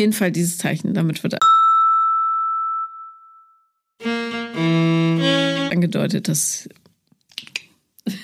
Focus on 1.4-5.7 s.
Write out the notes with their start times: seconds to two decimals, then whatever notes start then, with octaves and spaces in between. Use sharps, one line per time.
1.42 E6
4.01 A#3
4.54 E3
5.21 C#4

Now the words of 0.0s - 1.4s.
jeden Fall dieses Zeichen, damit wird